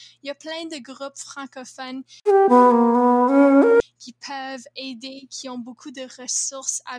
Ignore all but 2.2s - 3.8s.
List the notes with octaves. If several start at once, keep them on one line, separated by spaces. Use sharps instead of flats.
G#4
G4
B3
A#3
B3
C#4
A#4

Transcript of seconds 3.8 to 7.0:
qui peuvent aider, qui ont beaucoup de ressources à